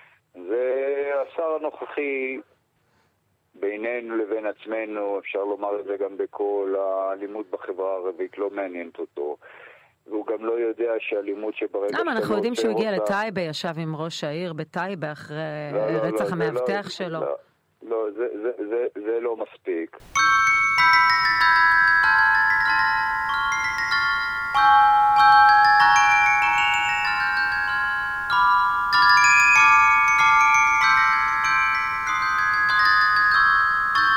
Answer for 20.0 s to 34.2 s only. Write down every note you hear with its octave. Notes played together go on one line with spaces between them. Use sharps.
C#6 E6 G6 C#7
C#7
B5 E6 G6 B6
B6
A#6
A6
B5 E6 G6 G#6
G#6
G6
G#6
A5 C6 F6 G6
G#6
A6
B6
A#6
A5 C6 F6 A6
A#6
C#6 F6
C7
B6
A#6
C#6 F6 A6
G#5 C#6 E6 G6
G#5 C#6 E6 G6
G6
G#6
A6
A#5 C#6 F#6 A#6
D7
D7
C#7
A#5 C#6 F#6 E7
F7
E7
A#6
C6 F6 A6
G6
G6
G#6
C6 F6
B5 D6 F6
B5 D6 F6 A6
G#6
A6
D7
D#7
D#7
A5 D6 F6 C#7
C#7
A5 D6 F6 C7
D7
C#7
C7
C6 E6 G6 B6
A#6
G#6
C#7
C6 E6 G6 D7
B6
C6 D#6 F#6 C7
G6
G#6
G#6
C6 D#6 F#6 G#6
A#6
A6
A6
G#6
C#6 E6 G6
C#6 E6 G6 A6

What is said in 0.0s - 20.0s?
זה השר הנוכחי בינינו לבין עצמנו, אפשר לומר את זה גם בקול, האלימות בחברה הערבית לא מעניינת אותו. והוא גם לא יודע שאלימות שברגע למה? אנחנו יודעים שהוא הגיע לטייבה, ישב עם ראש העיר בטייבה אחרי לא, לא, רצח לא, המאבטח לא, שלו. לא, זה, זה, זה, זה לא מספיק.